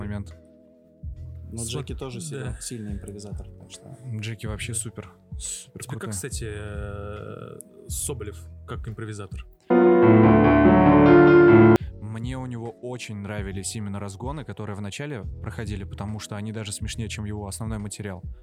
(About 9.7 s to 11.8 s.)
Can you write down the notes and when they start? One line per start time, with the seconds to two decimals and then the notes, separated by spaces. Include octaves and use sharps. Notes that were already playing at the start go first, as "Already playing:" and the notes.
Already playing: F#3 B3 F4
9.82 F4
10.02 A2
10.23 D2
10.44 D2
10.65 F#3
10.85 D3
11.06 F4
11.27 F4
11.48 A2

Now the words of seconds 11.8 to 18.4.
Мне у него очень нравились именно разгоны, которые в начале проходили, потому что они даже смешнее, чем его основной материал.